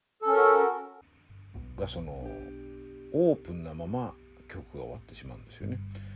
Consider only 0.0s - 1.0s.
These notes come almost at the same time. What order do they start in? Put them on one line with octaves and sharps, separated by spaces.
A4 C#4 A#4 F#4